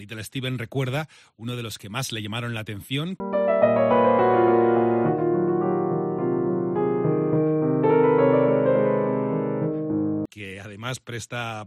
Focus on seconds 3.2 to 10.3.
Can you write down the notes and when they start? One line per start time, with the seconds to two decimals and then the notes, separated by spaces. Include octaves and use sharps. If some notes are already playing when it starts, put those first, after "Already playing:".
Already playing: G3 A#3
3.33 A#3 D5
3.48 E5
3.62 A#2 D#5
3.76 C#5
3.90 A#2 B4
4.04 C5
4.18 A#2 F#4
4.33 F4
4.47 A#3
4.76 A#2
5.04 D#3 F#4
5.18 F4
5.32 F#3 F#4
5.47 F#4
5.61 F#3 G4
5.90 D#3
6.18 C3 F4
6.46 F#3
6.75 C3 G#4
7.04 D#3
7.32 D#3
7.61 C3
7.83 A4
7.89 C3 A#4
8.03 B4
8.18 C3 C#5
8.32 D5
8.46 G#3 C#5
8.65 C5
8.75 G#3
8.84 B4
9.03 C3
9.32 D#3
9.61 D#3
9.90 G#2